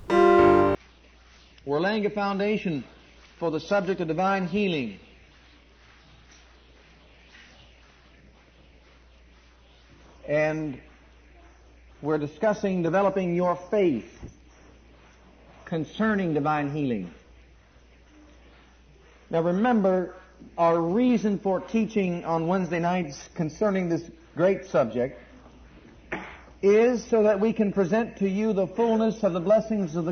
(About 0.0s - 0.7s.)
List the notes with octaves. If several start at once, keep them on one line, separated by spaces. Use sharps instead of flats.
G3 F4
G1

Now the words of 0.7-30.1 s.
We're laying a foundation for the subject of divine healing. And we're discussing developing your faith concerning divine healing. Now remember, our reason for teaching on Wednesday nights concerning this great subject is so that we can present to you the fullness of the blessings of the